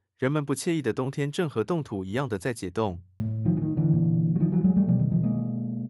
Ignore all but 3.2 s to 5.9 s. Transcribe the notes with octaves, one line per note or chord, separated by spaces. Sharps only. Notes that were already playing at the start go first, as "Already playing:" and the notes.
Already playing: A2
D#3 F3
E3
D#3
D3 E3
A#2
F#3
D#3 F3
E3 F#3
F#3 G#3
G3 A3
B2 F3 G3
D#3
D#3 F3
G#3 A#3